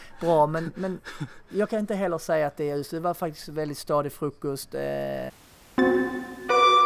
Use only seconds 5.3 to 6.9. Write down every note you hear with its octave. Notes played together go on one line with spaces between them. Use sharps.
C4 F#4 A6
F#4 B4 D6